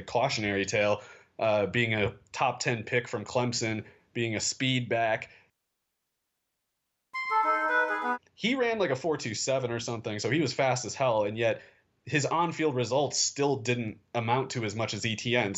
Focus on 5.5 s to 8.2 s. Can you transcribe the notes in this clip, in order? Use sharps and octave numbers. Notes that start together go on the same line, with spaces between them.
C6
A4
D#4
B4
G#4
B3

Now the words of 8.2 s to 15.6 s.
he ran like a 427 or something, so he was fast as hell, and yet his on-field results still didn't amount to as much as ETN.